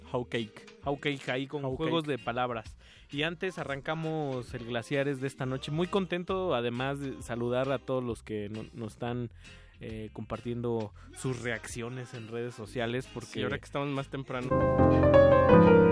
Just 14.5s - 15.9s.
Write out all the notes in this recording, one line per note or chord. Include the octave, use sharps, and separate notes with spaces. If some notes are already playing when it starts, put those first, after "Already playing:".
Already playing: E2 C3 D#3 F#3 C5
C5
F2 C3 D#3 C5
D5
C#5
C5
G#2 F3 B4
A#4